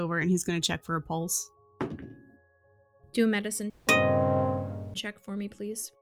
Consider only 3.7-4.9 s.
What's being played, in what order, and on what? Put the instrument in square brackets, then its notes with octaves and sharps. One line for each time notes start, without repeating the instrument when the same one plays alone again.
[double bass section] G2 A#2 C#3 [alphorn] C4 [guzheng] D#5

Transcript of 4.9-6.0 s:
check for me, please.